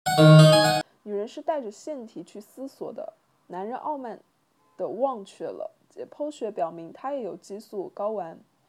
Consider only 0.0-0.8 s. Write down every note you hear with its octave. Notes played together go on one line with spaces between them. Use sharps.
F#5
D#3
D#4
G#5
F#5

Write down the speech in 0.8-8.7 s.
女人是带着腺体去思索的。男人傲慢地忘却了，解剖学表明他也有激素、睾丸。